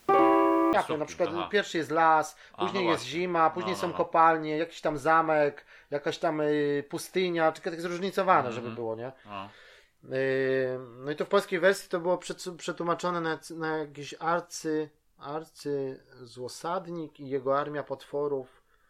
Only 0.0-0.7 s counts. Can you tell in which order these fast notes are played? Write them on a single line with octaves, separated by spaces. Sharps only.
G4 C#5 E4